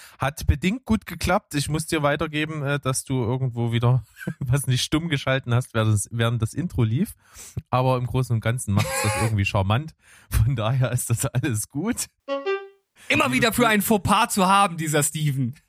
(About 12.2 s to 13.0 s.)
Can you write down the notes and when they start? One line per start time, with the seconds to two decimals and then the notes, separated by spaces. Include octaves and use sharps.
12.28 C#4
12.46 G4